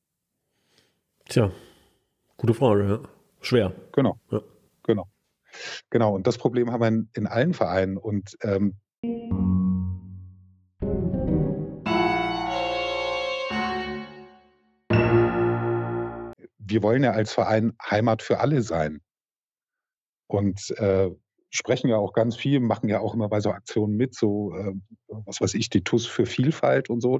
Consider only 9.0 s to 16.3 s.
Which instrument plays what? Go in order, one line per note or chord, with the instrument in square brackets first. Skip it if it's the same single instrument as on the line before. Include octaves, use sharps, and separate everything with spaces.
[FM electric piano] A#3
F#2
[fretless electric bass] G2 C3 F#3 G#3
F2 E3 F#3
D1 B1 C4
D#3 F#3 G3 B3
G3 B3 C#4
[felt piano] A#1 E4 E7 [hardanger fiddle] F#5
[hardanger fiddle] C5 C#5
[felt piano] D2 [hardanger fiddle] F#4
[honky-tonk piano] A#1 E7